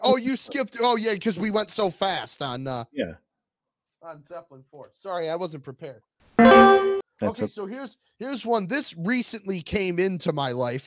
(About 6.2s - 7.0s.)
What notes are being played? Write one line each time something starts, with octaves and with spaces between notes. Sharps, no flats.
A#3
C5
G4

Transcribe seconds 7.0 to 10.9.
that's okay, a- so here's here's one. This recently came into my life.